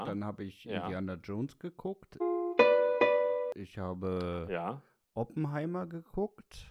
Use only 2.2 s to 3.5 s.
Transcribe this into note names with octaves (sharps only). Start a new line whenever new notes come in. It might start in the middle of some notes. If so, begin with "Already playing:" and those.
Already playing: F4 G#4
B4 D5
B4 D5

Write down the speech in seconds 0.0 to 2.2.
Dann habe ich Ja. Indiana Jones geguckt.